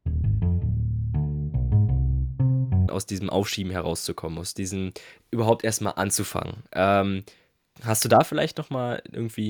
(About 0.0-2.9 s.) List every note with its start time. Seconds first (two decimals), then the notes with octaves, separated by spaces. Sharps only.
0.06 D#1
0.24 G#1
0.42 F2
0.61 D1
1.14 D2
1.54 B1
1.72 G#2
1.89 C2
2.40 C3
2.72 F#2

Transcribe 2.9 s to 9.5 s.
aus diesem Aufschieben herauszukommen, aus diesem überhaupt erstmal anzufangen. Ähm, hast du da vielleicht nochmal irgendwie